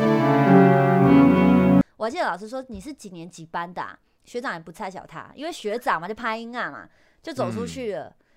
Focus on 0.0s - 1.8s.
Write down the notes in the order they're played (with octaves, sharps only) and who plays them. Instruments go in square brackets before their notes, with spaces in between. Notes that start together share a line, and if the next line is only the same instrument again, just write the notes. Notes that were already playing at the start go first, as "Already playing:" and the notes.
Already playing: [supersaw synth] D3 A3 E4 A4 D5
[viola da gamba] C#3
[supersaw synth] F#3 C#4 G4
[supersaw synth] E2 C#3 F#3 C#4 [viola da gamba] B3
[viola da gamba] B3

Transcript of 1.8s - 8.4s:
我还记得老师说你是几年几班的、啊，学长也不太小他，因为学长嘛就拍音啊嘛，就走出去了。